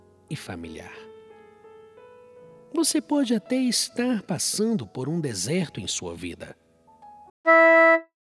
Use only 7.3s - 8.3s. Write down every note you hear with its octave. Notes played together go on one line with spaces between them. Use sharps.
E4 E5